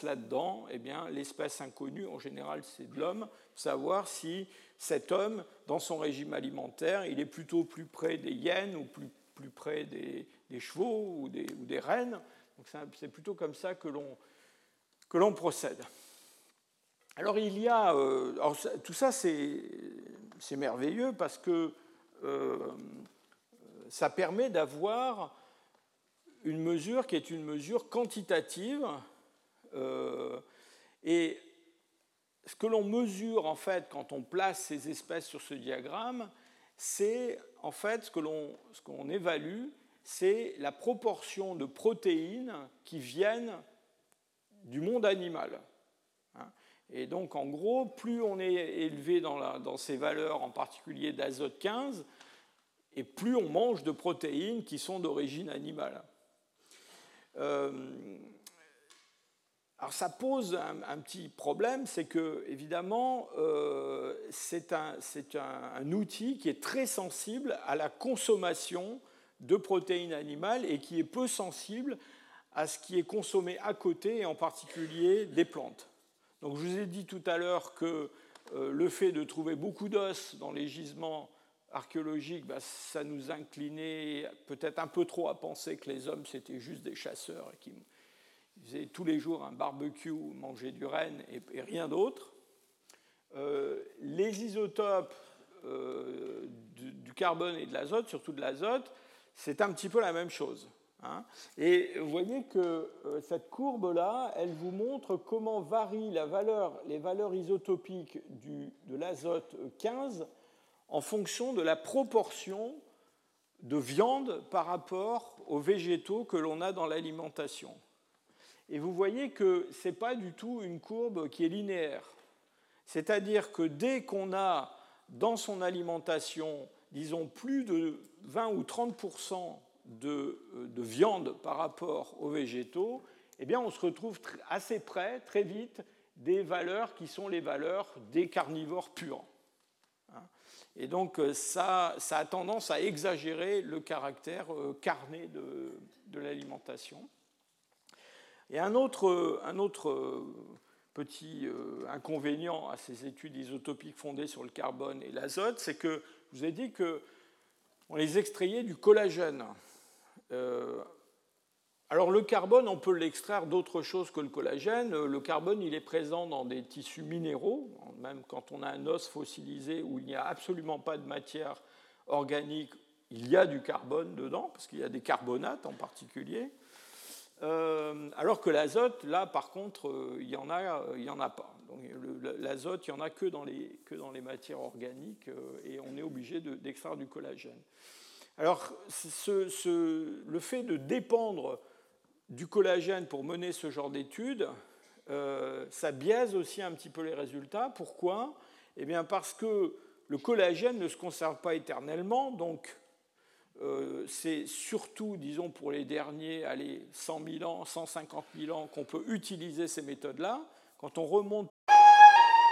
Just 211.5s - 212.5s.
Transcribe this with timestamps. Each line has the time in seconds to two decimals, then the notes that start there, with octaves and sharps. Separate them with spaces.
211.69 G#5
212.16 A#5